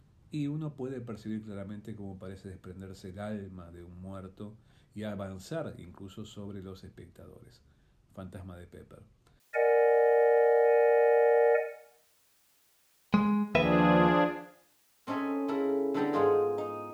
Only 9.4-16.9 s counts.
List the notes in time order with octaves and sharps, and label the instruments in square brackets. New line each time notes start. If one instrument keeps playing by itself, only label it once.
[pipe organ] A#4 D5 D#5 F#5 G#5
[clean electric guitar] G#3
[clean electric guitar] D#2 B4 E5 [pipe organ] F3 D4 G#4
[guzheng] C4 C#4 D#4 A4 E5 G#5
C#3 E4 A4 A#4 E5
D3 G3 B3 A4 G5 A#5
G#2 G#3 D#4 F4 G#4
D#4